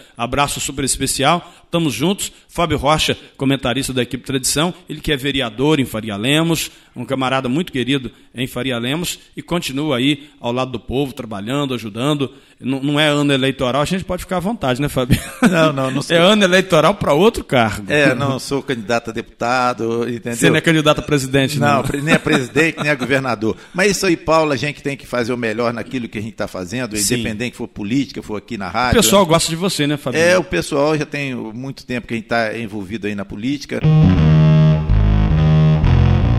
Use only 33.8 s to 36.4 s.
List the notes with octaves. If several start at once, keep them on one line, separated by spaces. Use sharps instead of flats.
D#3
F#2
D#2
G#1
D#2
F1
A#1